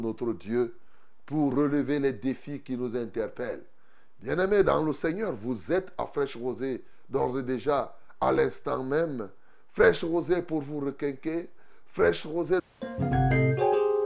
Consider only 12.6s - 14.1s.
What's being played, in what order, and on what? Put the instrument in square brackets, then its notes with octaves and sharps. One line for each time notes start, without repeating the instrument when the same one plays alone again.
[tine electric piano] A#3 C5
F#2 C#3 F3 B3 F5
G1 C3 F5 F#5 G#6
A2 C3 A4 D#5 G6 C7
F#4 G#4 C5 C#5 G5 G#5
G4 G#4 C5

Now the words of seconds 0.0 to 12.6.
notre Dieu, pour relever les défis qui nous interpellent. Bien-aimés dans le Seigneur, vous êtes à fraîche rosée d'ores et déjà à l'instant même. Fraîche rosée pour vous requinquer. Fraîche rosée,